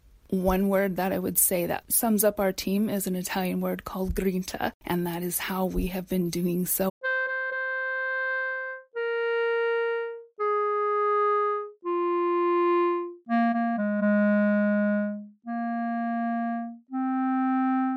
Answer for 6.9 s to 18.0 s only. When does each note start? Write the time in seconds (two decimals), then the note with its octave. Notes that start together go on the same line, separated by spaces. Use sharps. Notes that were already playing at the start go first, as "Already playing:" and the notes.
7.04 C5
7.28 C5
7.52 C5
8.96 A#4
10.40 G#4
11.85 F4
13.29 A#3
13.54 A#3
13.77 G#3
14.01 G#3
15.46 A#3
16.91 C4